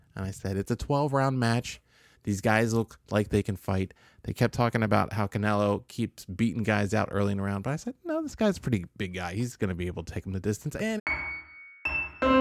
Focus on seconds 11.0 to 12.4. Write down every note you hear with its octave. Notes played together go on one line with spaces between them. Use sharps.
C#7
E7
C4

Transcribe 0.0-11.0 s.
And I said, it's a 12 round match. These guys look like they can fight. They kept talking about how Canelo keeps beating guys out early in the round, but I said, no, this guy's a pretty big guy. He's going to be able to take him the distance, and